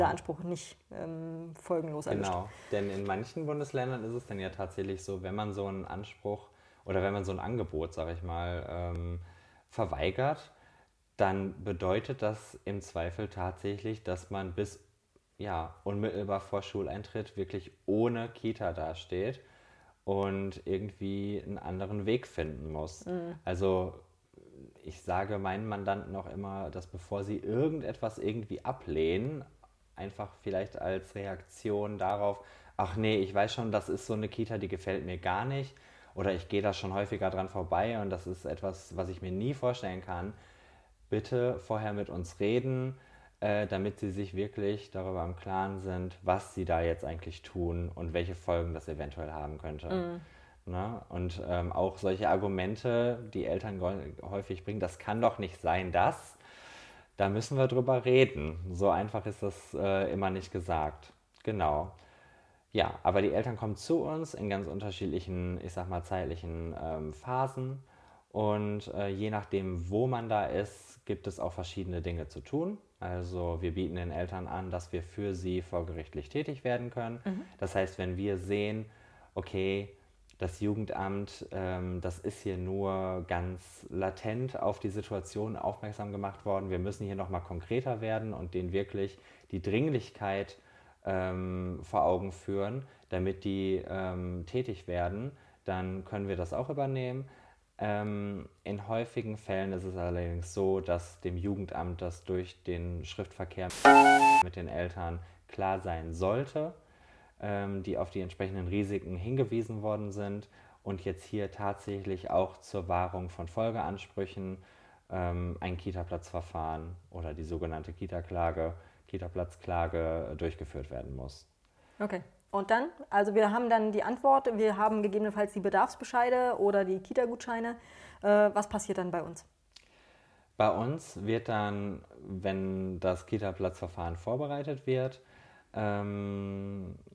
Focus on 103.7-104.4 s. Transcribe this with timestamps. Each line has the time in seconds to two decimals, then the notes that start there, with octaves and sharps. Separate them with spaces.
103.85 C#3 F#5
103.94 A5
104.04 F#5
104.20 A5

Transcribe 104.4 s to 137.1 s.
mit den Eltern klar sein sollte, ähm, die auf die entsprechenden Risiken hingewiesen worden sind und jetzt hier tatsächlich auch zur Wahrung von Folgeansprüchen ähm, ein Kita-Platzverfahren oder die sogenannte Kita-Klage, Kita-Platzklage durchgeführt werden muss. Okay. Und dann, also wir haben dann die Antwort, wir haben gegebenenfalls die Bedarfsbescheide oder die Kita-Gutscheine. Äh, was passiert dann bei uns? Bei uns wird dann, wenn das Kita-Platzverfahren vorbereitet wird, ähm,